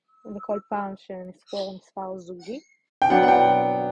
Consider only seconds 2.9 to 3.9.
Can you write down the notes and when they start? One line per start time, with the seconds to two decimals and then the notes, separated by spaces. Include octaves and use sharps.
3.02 G5
3.10 F#3 B3 D4 F#5
3.23 F#5
3.28 G5